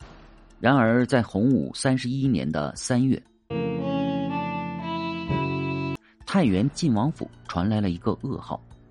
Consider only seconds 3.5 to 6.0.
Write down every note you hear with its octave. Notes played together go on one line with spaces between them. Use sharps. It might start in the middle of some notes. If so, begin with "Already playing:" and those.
Already playing: F2 C#3 E3 A3 A#3
C#4
D4
E4
F#2 C#3 F#3 E4